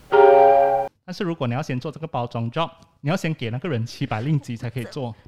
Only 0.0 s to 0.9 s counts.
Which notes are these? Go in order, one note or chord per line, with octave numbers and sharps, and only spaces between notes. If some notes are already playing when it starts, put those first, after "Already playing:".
C#3 G4 G#4 G5 A#5